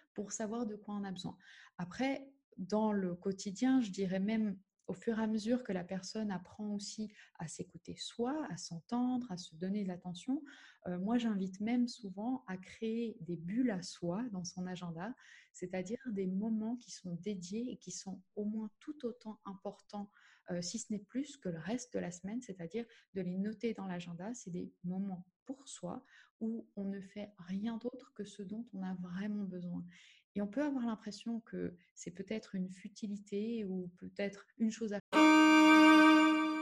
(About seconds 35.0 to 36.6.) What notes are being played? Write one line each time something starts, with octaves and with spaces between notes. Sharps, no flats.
D#4 D6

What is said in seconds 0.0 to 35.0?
pour savoir de quoi on a besoin. Après, dans le quotidien, je dirais même au fur et à mesure que la personne apprend aussi à s'écouter soi, à s'entendre, à se donner de l'attention, euh, moi j'invite même souvent à créer des bulles à soi dans son agenda, c'est-à-dire des moments qui sont dédiés et qui sont au moins tout autant importants, euh, si ce n'est plus que le reste de la semaine, c'est-à-dire de les noter dans l'agenda. C'est des moments pour soi où on ne fait rien d'autre que ce dont on a vraiment besoin. Et on peut avoir l'impression que c'est peut-être une futilité ou peut-être une chose à